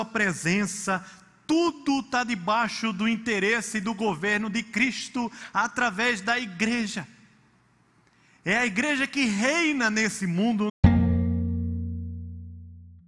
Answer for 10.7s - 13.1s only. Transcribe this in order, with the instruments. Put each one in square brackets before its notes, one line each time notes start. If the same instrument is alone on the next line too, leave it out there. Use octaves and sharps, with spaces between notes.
[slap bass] F2 A#3